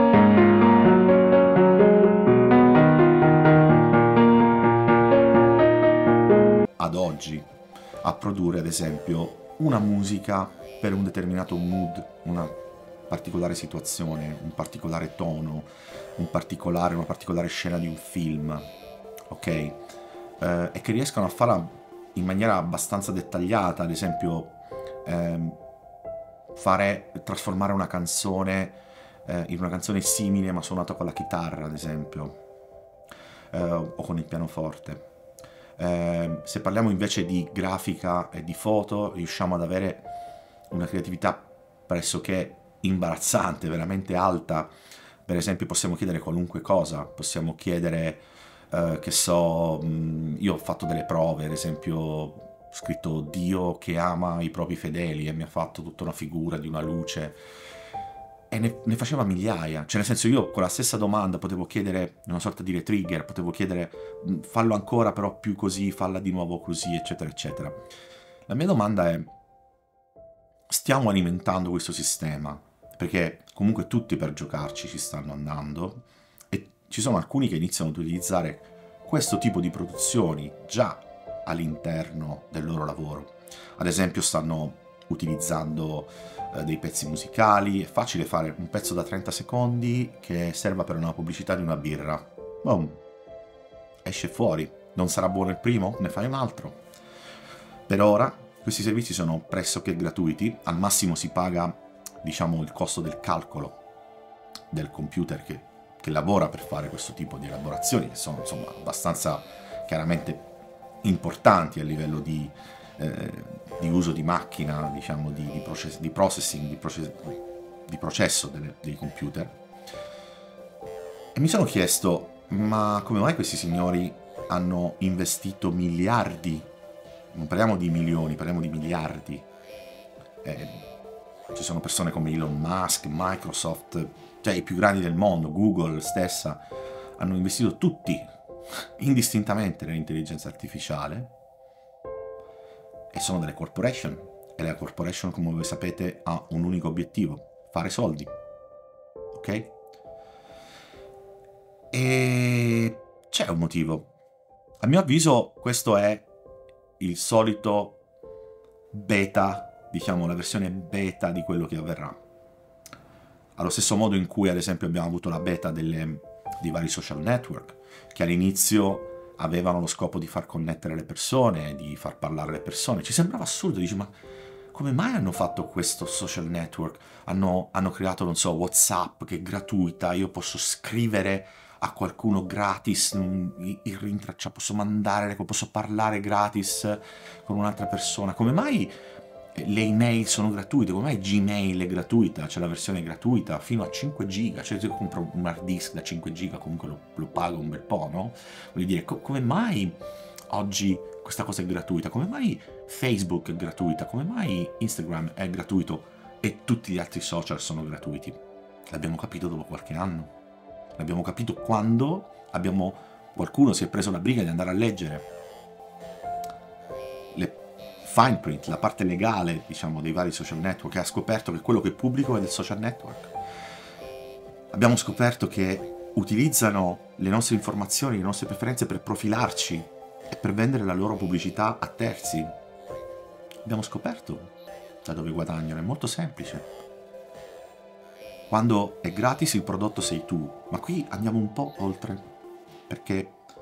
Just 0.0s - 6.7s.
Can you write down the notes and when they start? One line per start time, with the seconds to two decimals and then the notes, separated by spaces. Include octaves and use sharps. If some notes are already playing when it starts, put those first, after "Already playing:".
Already playing: A#3 C#4
0.13 G#2
0.37 F4
0.61 A#3
0.85 F#3
1.08 C#4
1.32 C#4
1.56 F#3
1.79 G#3
2.03 G#3
2.27 B2
2.51 B3
2.75 D#3
2.99 F4
3.22 D#3
3.45 D#3
3.69 A#2
3.93 A#2
4.16 A#3
4.40 A#3
4.63 A#2
4.88 A#2
5.11 C#4
5.34 A#2
5.59 D#4
5.83 D#4
6.06 A#2
6.30 G#3